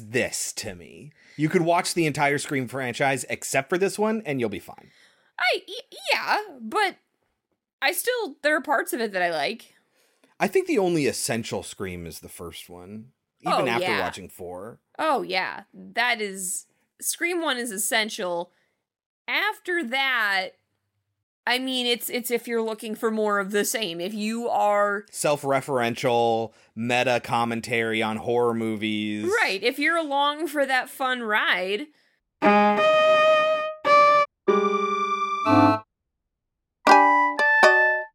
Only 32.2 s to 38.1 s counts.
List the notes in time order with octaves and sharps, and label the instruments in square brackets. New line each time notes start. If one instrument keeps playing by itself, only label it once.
[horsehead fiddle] G#3
D#5
D5
[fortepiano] G3 G#3 [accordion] D6
[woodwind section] G#2 C4 D4 [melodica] A3 E6
[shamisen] D4 G4 G#5 [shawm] B5
[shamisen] D5 [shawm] A5
[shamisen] F#4 D5 D#5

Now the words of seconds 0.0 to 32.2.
this to me. You could watch the entire Scream franchise except for this one, and you'll be fine. I yeah, but I still there are parts of it that I like. I think the only essential Scream is the first one, even Oh, after yeah. watching four. Oh yeah, that is Scream one is essential. After that, I mean it's it's if you're looking for more of the same. If you are Self-referential meta commentary on horror movies. right, if you're along for that fun ride,